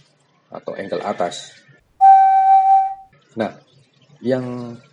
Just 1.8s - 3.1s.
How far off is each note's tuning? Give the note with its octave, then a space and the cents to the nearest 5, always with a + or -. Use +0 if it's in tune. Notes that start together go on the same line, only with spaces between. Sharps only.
G5 -25